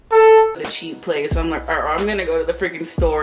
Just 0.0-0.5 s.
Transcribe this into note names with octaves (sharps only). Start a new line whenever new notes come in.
A4